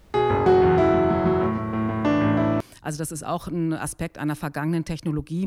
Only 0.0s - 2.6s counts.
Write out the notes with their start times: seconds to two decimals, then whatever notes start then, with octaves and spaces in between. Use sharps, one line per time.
0.14 B2 G#4
0.30 F#1
0.46 F#3 F#4
0.62 E2
0.78 E2 E4
0.94 F#3
1.10 F#3
1.25 F#3
1.41 A2
1.58 A2
1.73 A2
1.89 A2
2.05 E3 D4
2.21 A1
2.37 E4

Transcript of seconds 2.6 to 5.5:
Also das ist auch ein Aspekt einer vergangenen Technologie.